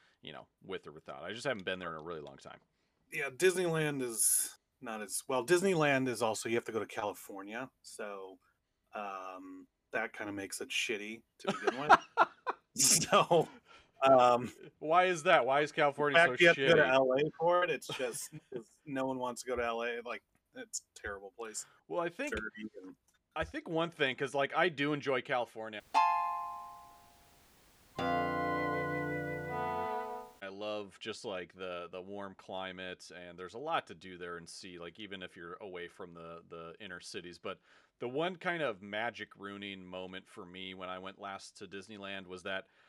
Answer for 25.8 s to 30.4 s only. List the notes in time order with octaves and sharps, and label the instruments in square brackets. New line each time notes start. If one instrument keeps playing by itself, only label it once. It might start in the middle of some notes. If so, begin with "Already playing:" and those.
[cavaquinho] F5 G#5 A5 C6
[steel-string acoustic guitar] F2 F5 [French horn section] D3 [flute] B4 [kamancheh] C6
[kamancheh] A3 B3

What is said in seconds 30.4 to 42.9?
I love just like the the warm climate and there's a lot to do there and see. Like even if you're away from the the inner cities, but the one kind of magic ruining moment for me when I went last to Disneyland was that